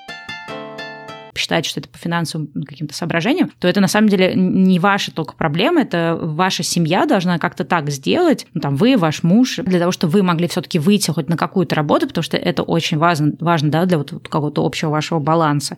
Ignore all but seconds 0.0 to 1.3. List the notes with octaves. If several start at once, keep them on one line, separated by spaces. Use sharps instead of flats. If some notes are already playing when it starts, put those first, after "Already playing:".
Already playing: G5
F5 A5
F5 A5
D3 A3 C4 E5 G5
F5 A5
E5 G5